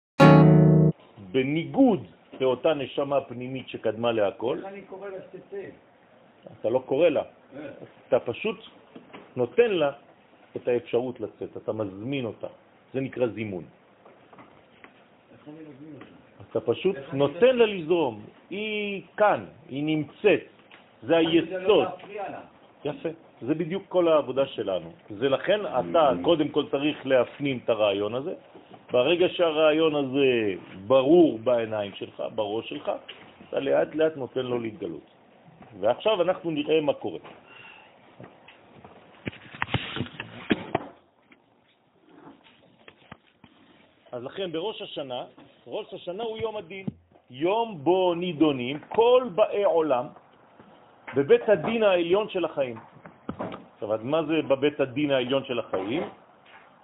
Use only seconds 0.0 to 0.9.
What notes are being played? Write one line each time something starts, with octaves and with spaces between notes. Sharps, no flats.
D#2 D#3 F#3 A3 C#4